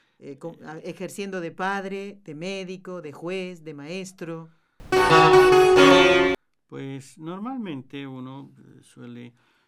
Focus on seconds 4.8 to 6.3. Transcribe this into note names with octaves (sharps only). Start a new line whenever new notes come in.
G2 F#4
D#3
F#4
G#4
F#2 D#3 C#4
F3